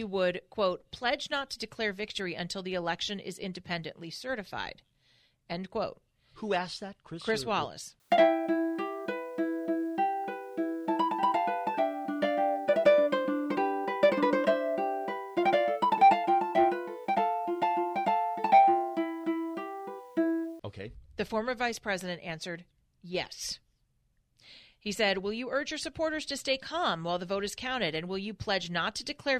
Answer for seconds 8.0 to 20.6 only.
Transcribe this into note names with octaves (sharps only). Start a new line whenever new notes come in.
F5
E4 E5 G5
E4
G4
B4
E4
E4
G4
B4
E4
E4 A5
B5
A5
G4 B5
F5 A5
B4
A5
D4 E5 G5
D4
D5 F5
G4
B4 D5
E5
B4 D5
D4
C5
D4
C5
G4 B4
B4
D5
C5
D4
B4
C5
D4 C5 E5
G4
B4
F4 F5
G5
D5 F5
A4
B5
A5
A4 G5
F5 A5
F4 G5
A5
F4 E5 G5
B4
A4
G5
A4 F5 A5
F4
F5 A5
F4
G5
A4 F5 A5
A4
A5
E5 G5
F4
E4
E4
G4
B4
E4